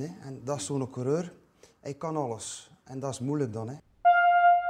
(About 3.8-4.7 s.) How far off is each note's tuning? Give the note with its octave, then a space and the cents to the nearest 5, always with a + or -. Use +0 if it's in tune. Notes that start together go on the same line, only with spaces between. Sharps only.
F5 +10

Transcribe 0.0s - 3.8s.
Hè. En dat is zo'n coureur. Hij kan alles. En dat is moeilijk dan, hè.